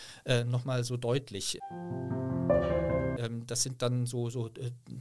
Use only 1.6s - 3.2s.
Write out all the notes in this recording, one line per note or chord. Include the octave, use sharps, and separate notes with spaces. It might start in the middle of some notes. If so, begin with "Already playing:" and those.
Already playing: G5
F3
C3
C3
F2
D2 D5
E3 C5
C3 C5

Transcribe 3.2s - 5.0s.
Ähm, das sind dann so, so äh,